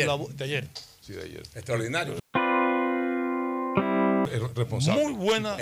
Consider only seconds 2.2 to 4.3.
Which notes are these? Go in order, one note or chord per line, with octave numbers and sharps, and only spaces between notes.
C4 F4 B4 D5
G3 C4 E4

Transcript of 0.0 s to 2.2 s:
labo- de ayer. Sí, de ayer. Extraordinario.